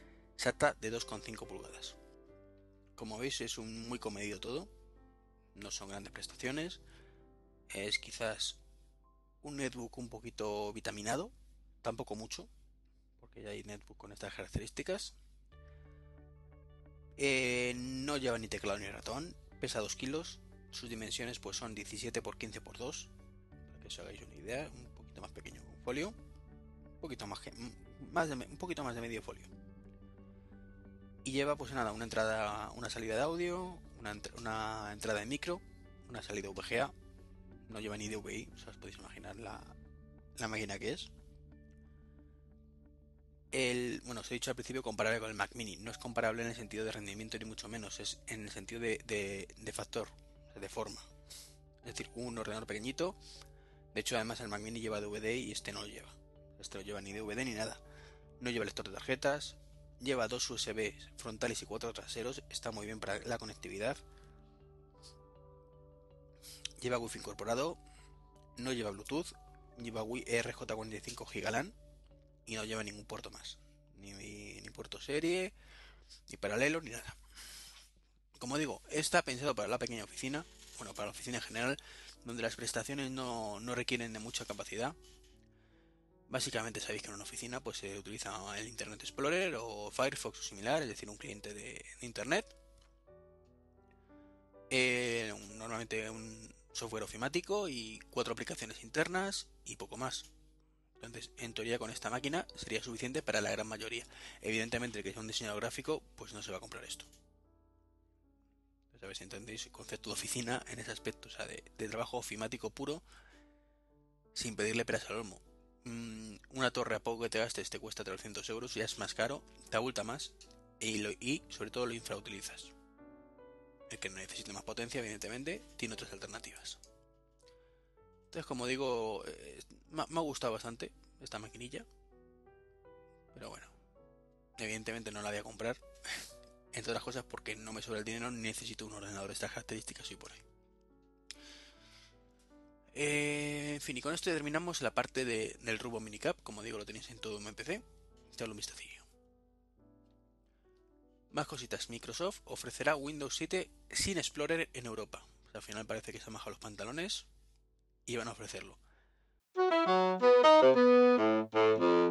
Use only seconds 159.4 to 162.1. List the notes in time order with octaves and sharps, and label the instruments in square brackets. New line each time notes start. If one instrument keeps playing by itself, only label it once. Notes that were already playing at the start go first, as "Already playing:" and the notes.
[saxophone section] F#4
E4
F#3
B3
D#4
C3
B3
A2
A2
F2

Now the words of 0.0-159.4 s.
SATA de 2,5 pulgadas. Como veis es un muy comedido todo. No son grandes prestaciones. Es quizás un netbook un poquito vitaminado. Tampoco mucho. Porque ya hay netbook con estas características. Eh, no lleva ni teclado ni ratón. Pesa 2 kilos. Sus dimensiones pues son 17 x 15 x 2, para que os hagáis una idea, un poquito más pequeño que un folio, un poquito más, de, un poquito más de medio folio. Y lleva pues nada, una entrada, una salida de audio, una, una entrada de micro, una salida VGA, no lleva ni DVI, o os podéis imaginar la, la máquina que es. El, bueno, os he dicho al principio comparable con el Mac Mini. No es comparable en el sentido de rendimiento ni mucho menos, es en el sentido de, de, factor, de forma. Es decir, un ordenador pequeñito. De hecho, además el Mac Mini lleva DVD y este no lo lleva. Este no lleva ni DVD ni nada. No lleva lector de tarjetas. Lleva dos USB frontales y cuatro traseros. Está muy bien para la conectividad. Lleva Wi-Fi incorporado. No lleva Bluetooth. Lleva Wi-Fi RJ45 Gigalan y no lleva ningún puerto más. Ni, ni puerto serie, ni paralelo, ni nada. Como digo, está pensado para la pequeña oficina, bueno, para la oficina en general, donde las prestaciones no, no requieren de mucha capacidad. Básicamente sabéis que en una oficina pues se utiliza el Internet Explorer o Firefox o similar, es decir, un cliente de, Internet. Eh, normalmente un software ofimático y cuatro aplicaciones internas y poco más. Entonces, en teoría con esta máquina sería suficiente para la gran mayoría. Evidentemente, el que sea un diseñador gráfico, pues no se va a comprar esto. ¿Sabes? ¿Entendéis? El concepto de oficina en ese aspecto, o sea, de, trabajo ofimático puro, sin pedirle peras al olmo. Mm, una torre a poco que te gastes te cuesta 300 euros, ya es más caro, te abulta más y sobre todo lo infrautilizas. El que necesite más potencia, evidentemente, tiene otras alternativas. Entonces, como digo, eh, me, ha gustado bastante esta maquinilla. Pero bueno, evidentemente no la voy a comprar. Entre otras cosas porque no me sobra el dinero, necesito un ordenador de estas características y por ahí. Eh, en fin, y con esto terminamos la parte del Rubo Minicap. Como digo, lo tenéis en todo un PC. Echadle un vistacillo. Más cositas. Microsoft ofrecerá Windows 7 sin Explorer en Europa. al final parece que se han bajado los pantalones iban a ofrecerlo.